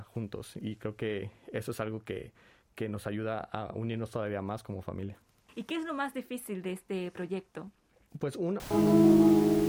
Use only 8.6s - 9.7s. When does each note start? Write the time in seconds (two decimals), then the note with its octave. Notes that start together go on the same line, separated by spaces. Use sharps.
8.70 G#2 D#3 G#3 E4 G#4
8.87 E4
9.04 D#4 F#4
9.20 E4 G#4
9.36 E4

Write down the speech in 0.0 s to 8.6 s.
juntos y creo que eso es algo que, que nos ayuda a unirnos todavía más como familia. ¿Y qué es lo más difícil de este proyecto? Pues una,